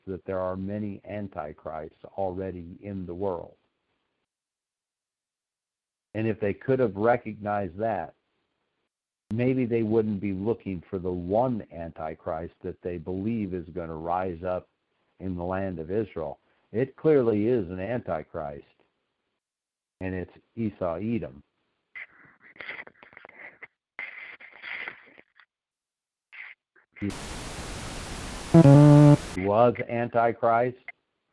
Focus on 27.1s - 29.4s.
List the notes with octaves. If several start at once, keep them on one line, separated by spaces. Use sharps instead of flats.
E3
C#3
D3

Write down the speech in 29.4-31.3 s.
was Antichrist.